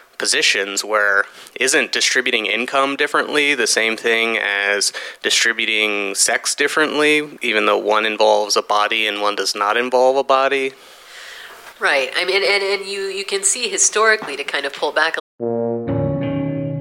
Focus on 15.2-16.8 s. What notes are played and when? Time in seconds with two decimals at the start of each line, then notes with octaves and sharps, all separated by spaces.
15.40 A#2
15.87 D1 E2 A2 C#4
16.21 B2 D#3